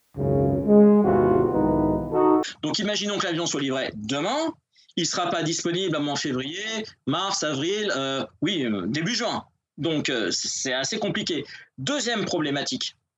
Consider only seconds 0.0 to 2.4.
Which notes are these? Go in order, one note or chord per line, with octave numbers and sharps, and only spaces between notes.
G#1 C#2 F#2 C#3
G#3
G#1 E2 C3 E3 F4 F#4
B1 G#2 D#3 E3 D#4 B4
D#4 F#4 A4